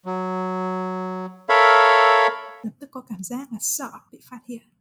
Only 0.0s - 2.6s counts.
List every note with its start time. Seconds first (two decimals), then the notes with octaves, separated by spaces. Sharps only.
0.06 F#3
1.49 A4 A#4 C#5 E5 F5 B5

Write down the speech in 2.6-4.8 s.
lập tức có cảm giác là sợ bị phát hiện.